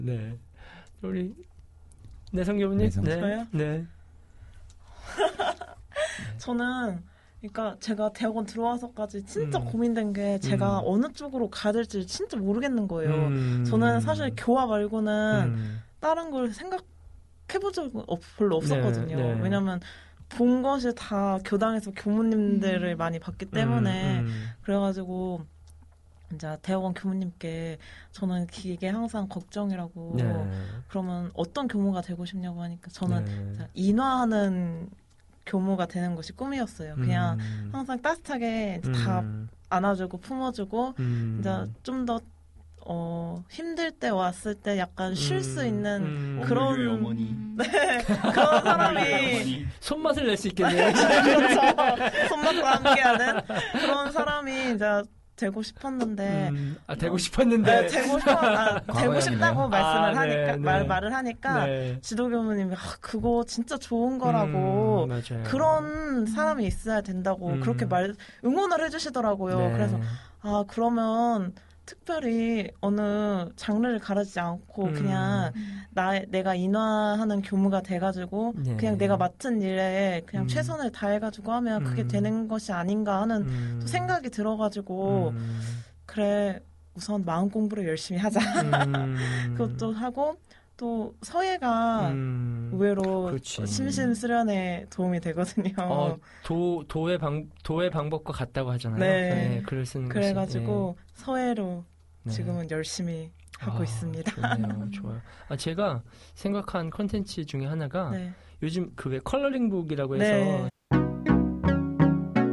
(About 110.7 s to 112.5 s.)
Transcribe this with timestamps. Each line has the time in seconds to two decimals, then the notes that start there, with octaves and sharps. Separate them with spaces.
110.91 C#2 C#3 F#3 B3 D#4
111.26 C#2 C#3 F#3 B3 D#4
111.64 E2 D#3 F#3 C#4
112.00 E2 D#3 F#3 C#4
112.36 B2 A3 C#4 F#4